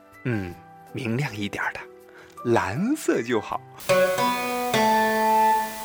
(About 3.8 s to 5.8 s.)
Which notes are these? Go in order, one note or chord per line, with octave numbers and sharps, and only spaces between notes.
F#3
B3
A3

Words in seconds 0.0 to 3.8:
嗯，明亮一点的，蓝色就好，